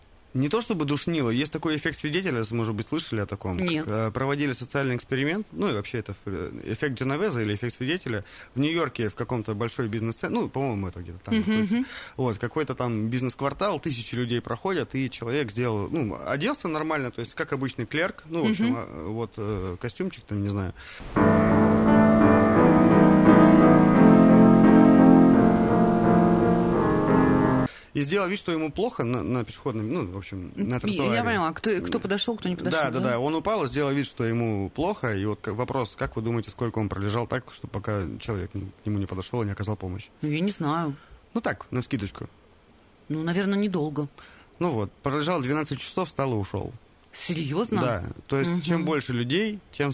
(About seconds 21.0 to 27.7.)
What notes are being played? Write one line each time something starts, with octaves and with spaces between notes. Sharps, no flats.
A1 G2 E3 A3 D4
A1 G2 E3 A3 D4
A1 G2 E3 A3 D4
A1 G2 E3 A3 D4
A2 E3 G3 B3 D#4
A2 E3 G3 B3 D#4
A2 E3 G3 B3 D#4
A2 E3 G3 B3 D#4
C3 F3 A3 C4 D#4
C3 F3 A3 C4 D#4
C3 F3 A3 C4 D#4
C3 F3 A3 C4 D#4
B1 A2 F3 A#3
B1 A2 F3 A#3
B1 A2 F3 A#3
B1 A2 F3 A#3
F2 C3 D#3 G#3
F2 C3 D#3 G#3
C3 D#3 G#3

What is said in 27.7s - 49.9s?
и сделал вид, что ему плохо на, на пешеходном, ну, в общем, на тротуаре. Я поняла, кто, кто подошел, кто не подошел. Да, да, да, да, он упал и сделал вид, что ему плохо, и вот вопрос, как вы думаете, сколько он пролежал так, чтобы пока человек к нему не подошел и не оказал помощь? Ну, я не знаю. Ну так, на скидочку. Ну, наверное, недолго. Ну вот, пролежал 12 часов, встал и ушел. Серьезно? Да. То есть, Мгм. чем больше людей, тем,